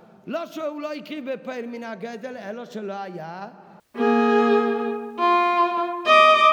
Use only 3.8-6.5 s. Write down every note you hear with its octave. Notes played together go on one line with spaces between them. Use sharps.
A#3 G#4
F4
D#5 D6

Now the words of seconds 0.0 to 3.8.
לא שהוא לא הקריב בפעיל מן הגזל, אלא שלא היה